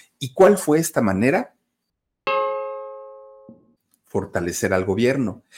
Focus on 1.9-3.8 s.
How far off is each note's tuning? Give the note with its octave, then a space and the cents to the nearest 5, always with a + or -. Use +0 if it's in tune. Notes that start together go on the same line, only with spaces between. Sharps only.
G#4 +35 C5 +45